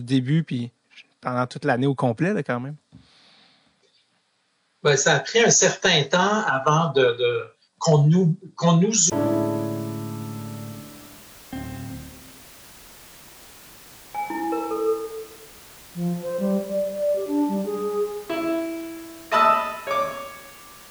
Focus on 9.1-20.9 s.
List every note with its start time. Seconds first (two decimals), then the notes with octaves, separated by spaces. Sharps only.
9.12 A2 D3 G#3 C#4 D4 E4
11.53 D1 C4
14.15 G#5
14.30 E4
14.52 A#4
14.71 A4
15.95 F3
16.22 C5
16.40 G3
16.68 D5
16.93 D5
17.16 G4
17.27 D4
17.48 G3
17.65 G#4
18.29 E4
19.32 D#5 E5 A5 B5 D#6 E6
19.87 C#5 D6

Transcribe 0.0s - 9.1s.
début, puis pendant toute l'année au complet, là, quand même? Ben, ça a pris un certain temps avant de, qu'on nous qu'on nous